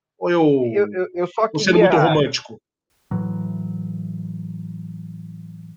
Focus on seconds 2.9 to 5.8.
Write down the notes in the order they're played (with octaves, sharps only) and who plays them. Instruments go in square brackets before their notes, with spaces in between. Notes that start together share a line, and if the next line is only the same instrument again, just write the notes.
[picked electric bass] A2 E3 F#3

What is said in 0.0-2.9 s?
Ou eu, eu, eu, eu só queria, sendo muito romântico?